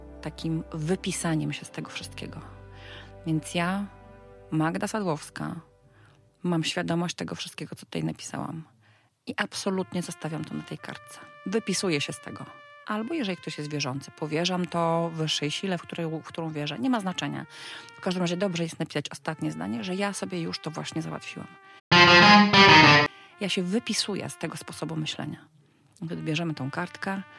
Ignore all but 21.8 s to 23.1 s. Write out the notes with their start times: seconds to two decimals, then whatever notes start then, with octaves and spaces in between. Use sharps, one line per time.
21.92 F3
22.07 F3
22.22 G#3
22.54 G3
22.68 D#3
22.83 D3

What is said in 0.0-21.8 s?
takim wypisaniem się z tego wszystkiego. Więc ja, Magda Sadłowska, mam świadomość tego wszystkiego, co tutaj napisałam. I absolutnie zostawiam to na tej kartce. Wypisuję się z tego. Albo jeżeli ktoś jest wierzący, powierzam to wyższej sile, w, której, w którą wierzę. Nie ma znaczenia. W każdym razie dobrze jest napisać ostatnie zdanie, że ja sobie już to właśnie załatwiłam.